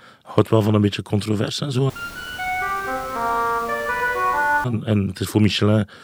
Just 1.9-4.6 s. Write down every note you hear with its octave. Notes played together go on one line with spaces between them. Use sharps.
F6
F#6
F#5
G4
C4
A#3
D5
B4
B4
F#4
D4